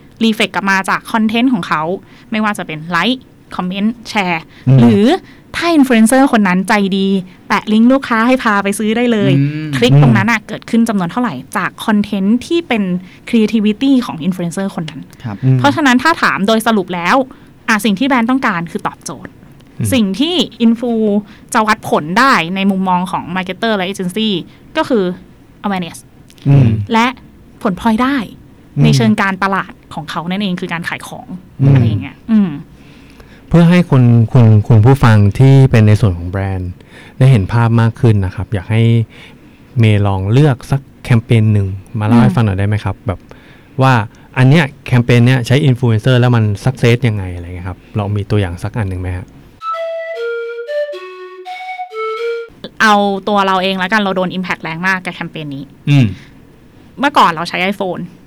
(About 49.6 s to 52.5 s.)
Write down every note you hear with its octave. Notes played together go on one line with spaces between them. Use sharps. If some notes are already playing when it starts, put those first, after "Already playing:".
E6
E5
A#4
D5
F#4
F#5
A4
A#4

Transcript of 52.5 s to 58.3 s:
เอา ตัวเราเองแล้วกันเราโดน Impact แรงมากกับแคมเปญนี้ อืม เมื่อก่อนเราใช้ iPhone